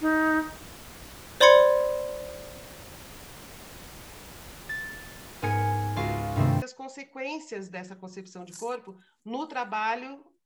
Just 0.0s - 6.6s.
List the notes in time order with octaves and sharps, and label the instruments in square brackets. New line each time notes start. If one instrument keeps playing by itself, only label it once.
[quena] D#4
[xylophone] C5 D5 B5 C6 G#6 C#7
[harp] A6
G#2 B3 A#4 G#5 G#6 C#7
C#2 F4 F#4 F5
G2 C3 D#3 A3 C4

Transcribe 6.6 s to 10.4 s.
as consequências dessa concepção de corpo no trabalho